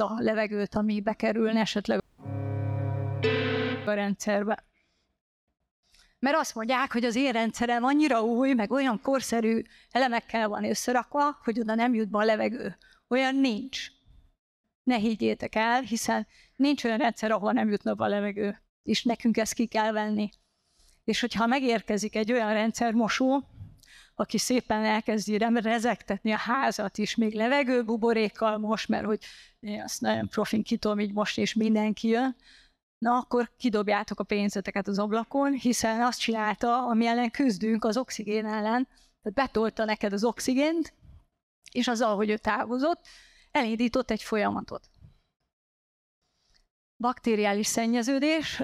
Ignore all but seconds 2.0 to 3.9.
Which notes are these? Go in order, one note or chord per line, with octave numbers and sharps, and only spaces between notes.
G#2 C#3
B3 C4 A4